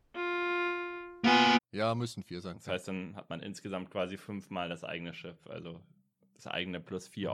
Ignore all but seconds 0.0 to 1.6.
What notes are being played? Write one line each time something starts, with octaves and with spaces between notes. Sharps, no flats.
F4
A#3 B3 F4 G#5